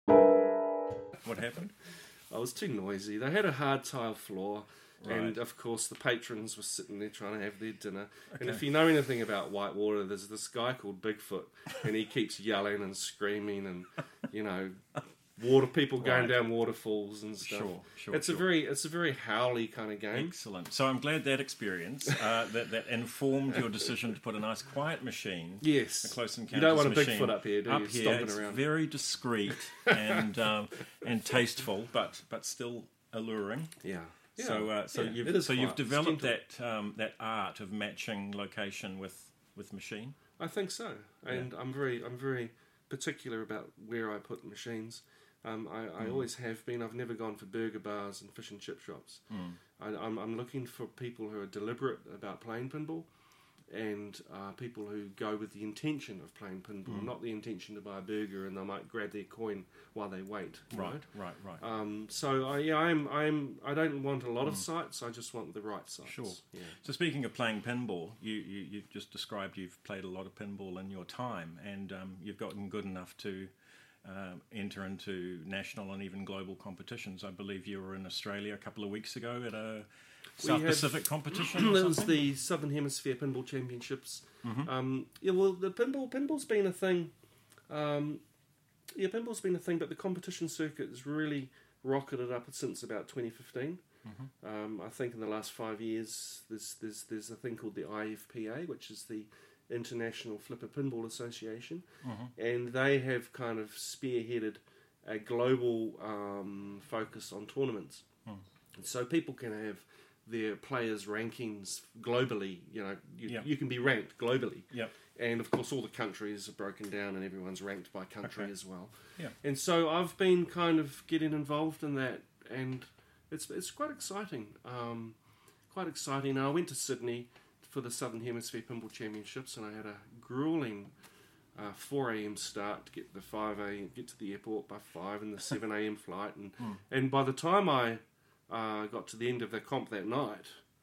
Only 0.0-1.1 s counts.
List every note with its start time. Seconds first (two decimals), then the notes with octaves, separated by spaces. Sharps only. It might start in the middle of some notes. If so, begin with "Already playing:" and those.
0.08 D4 G#4 A#4 B4 E5 G#5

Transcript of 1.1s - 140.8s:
What happened? I was too noisy. They had a hard tile floor, and of course the patrons were sitting there trying to have their dinner. And if you know anything about Whitewater, there's this guy called Bigfoot, and he keeps yelling and screaming, and you know, water people going Right. down waterfalls and stuff. Sure, sure, It's a very, it's a very howly kind of game. Excellent. So I'm glad that experience uh, that that informed your decision to put a nice quiet machine. Yes, A close you don't want a Bigfoot up here, do up you? here. Stomping it's around. very discreet and um, and tasteful, but but still alluring. yeah. Yeah. So uh, so Yeah, you've so you've developed that um, that art of matching location with with machine. I think so, and I'm very I'm very particular about where I put machines. Um, I, I always have been. I've never gone for burger bars and fish and chip shops. I, I'm, I'm looking for people who are deliberate about playing pinball, and uh, people who go with the intention of playing pinball, not the intention to buy a burger and they might grab their coin while they wait. Right, right, right. Um, so I, yeah, I'm, I'm, I don't want a lot of sites. I just want the right sites. Sure. Yeah. So speaking of playing pinball, you, you you've just described you've played a lot of pinball in your time, and um, you've gotten good enough to uh, enter into national and even global competitions. I believe you were in Australia a couple of weeks ago at a South had- Pacific competition. That was the Southern Hemisphere Pinball Championships. Mm-hmm. Um, yeah, well, the pinball pinball's been a thing. Um, yeah, pinball's been a thing, but the competition circuit has really rocketed up since about 2015. Mm-hmm. Um, I think in the last five years, there's there's there's a thing called the IFPA, which is the International Flipper Pinball Association, Mm-hmm. and they have kind of spearheaded a global um, focus on tournaments. Mm. So people can have their players' rankings globally. You know, you, Yeah. you can be ranked globally. Yep. And of course, all the countries are broken down, and everyone's ranked by country Okay. as well. Yeah. And so I've been kind of getting involved in that, and it's it's quite exciting. Um, quite exciting. I went to Sydney for the Southern Hemisphere Pinball Championships, and I had a grueling uh, 4 a.m. start to get the 5 a.m. get to the airport by 5 and the 7 a.m. flight, and and by the time I uh, got to the end of the comp that night,